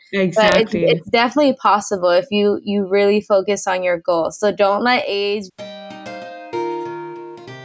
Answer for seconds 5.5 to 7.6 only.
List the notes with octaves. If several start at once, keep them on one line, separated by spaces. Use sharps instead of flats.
G3 D#5 G5
D#4
C5 F5
D#4
D#3 F4 A#4
D#3
D#3
F4
C3 G4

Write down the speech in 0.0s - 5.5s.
Exactly. But it's, it's definitely possible if you you really focus on your goal. So don't let age,